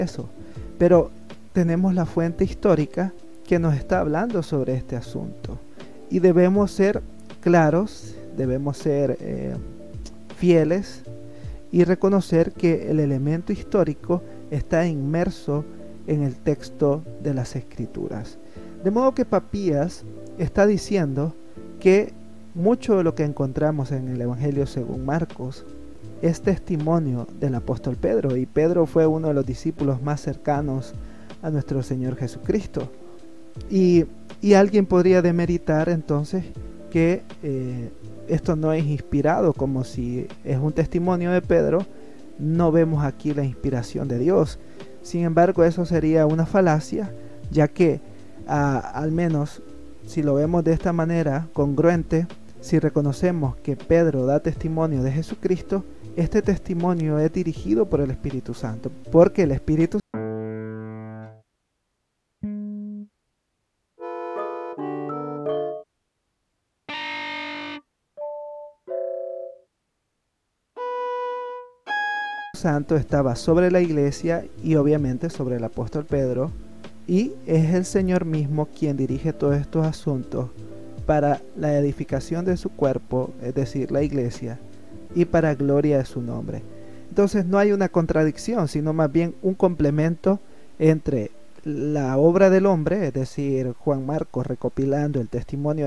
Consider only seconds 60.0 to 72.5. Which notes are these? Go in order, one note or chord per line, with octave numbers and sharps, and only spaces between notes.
A2
G#3
F4 A4 B4
G#4 D#5 D#6
D3 D4 F#4 G4 C6
B3 A#4 E6
F4 A4 D#5 F5 C#6
D4 A#5
D5 A5
F#4 C5 C#5 E5
B4
G#5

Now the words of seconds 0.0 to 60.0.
eso. Pero tenemos la fuente histórica que nos está hablando sobre este asunto. Y debemos ser claros, debemos ser eh, fieles y reconocer que el elemento histórico está inmerso en el texto de las escrituras. De modo que Papías está diciendo que mucho de lo que encontramos en el Evangelio según Marcos es testimonio del apóstol Pedro y Pedro fue uno de los discípulos más cercanos a nuestro Señor Jesucristo. Y, alguien podría demeritar entonces que eh, esto no es inspirado como si es un testimonio de Pedro, no vemos aquí la inspiración de Dios. Sin embargo, eso sería una falacia, ya que al menos si lo vemos de esta manera, congruente, si reconocemos que Pedro da testimonio de Jesucristo, este testimonio es dirigido por el Espíritu Santo, porque el Espíritu